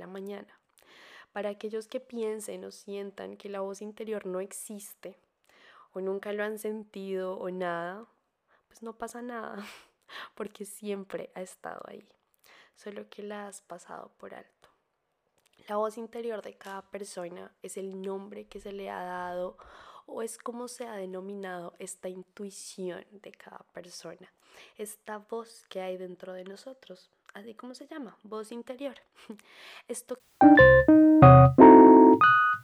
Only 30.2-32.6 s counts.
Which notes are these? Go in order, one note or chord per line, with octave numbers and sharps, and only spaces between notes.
D4 D#4 G5
C2 C5 A6
D#4
E2 C3 C#5 F#5 D#6
C4 D#4 E4 F#4 A4 A#5
D#6 F#6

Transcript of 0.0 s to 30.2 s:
la mañana. Para aquellos que piensen o sientan que la voz interior no existe, o nunca lo han sentido o nada, pues no pasa nada, porque siempre ha estado ahí, solo que la has pasado por alto. La voz interior de cada persona es el nombre que se le ha dado o es como se ha denominado esta intuición de cada persona, esta voz que hay dentro de nosotros, así como se llama, voz interior. Esto